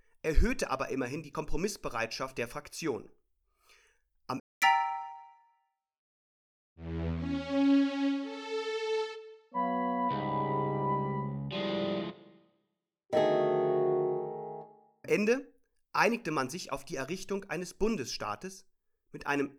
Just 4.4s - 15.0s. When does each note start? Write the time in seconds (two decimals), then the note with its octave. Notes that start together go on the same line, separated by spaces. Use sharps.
4.62 G5 A#5 E6 A6 B6 D7
6.76 E2
7.14 C#4
8.20 A4
9.54 F#3 B3 C#5 F5 B5
10.11 F#1 C#2 G#2 C3 G3
11.52 D2 F3 G3 G#3 E4
13.13 D3 D#3 F3 A3 F#4 G#4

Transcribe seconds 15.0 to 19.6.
Ende einigte man sich auf die Errichtung eines Bundesstaates mit einem